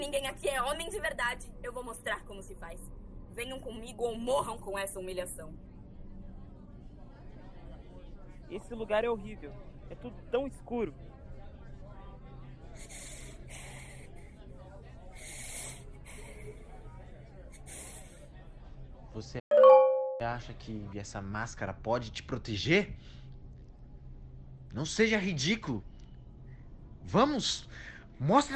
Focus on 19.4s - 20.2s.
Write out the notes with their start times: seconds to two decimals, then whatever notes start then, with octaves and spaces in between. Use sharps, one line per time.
19.51 D5
19.57 C5
19.63 C#6
19.69 G#5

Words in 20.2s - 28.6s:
acha que essa máscara pode te proteger? Não seja ridículo. Vamos, mostre